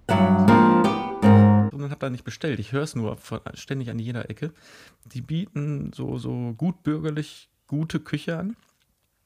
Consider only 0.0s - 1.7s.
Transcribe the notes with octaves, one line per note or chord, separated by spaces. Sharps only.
G2 F#3 E5 F#5
F3 G#3 A#3 C4 D4
B3 G4
G#2 C4 A#4